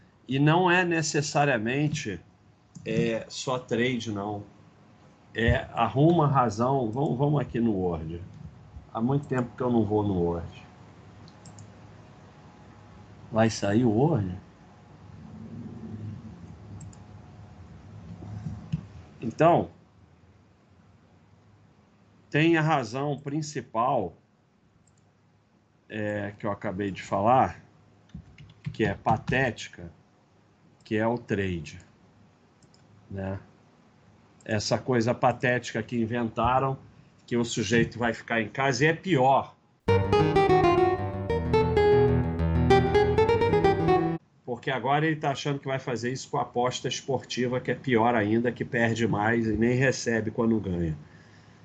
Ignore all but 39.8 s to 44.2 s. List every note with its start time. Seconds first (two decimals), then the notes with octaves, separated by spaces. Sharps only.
39.88 G2 A#4
40.04 G2
40.13 G#4
40.20 D#3
40.35 D#3 G4
40.49 D#3 F#4
40.64 G2 F4
40.78 G2 F#4
40.98 G2
41.13 G2
41.30 E2 A#4
41.45 B2
41.54 A4
41.61 E2
41.77 E2 G#4
41.92 B2
42.08 E2
42.24 E2
42.39 E2
42.55 B2
42.70 E2 G4
42.87 B2
42.95 G#4
43.02 E2
43.17 G2 A4
43.29 A#4
43.33 G2
43.41 A#4
43.49 E3 G#4
43.64 G2 G4
43.80 E3
43.88 F#4
43.96 E3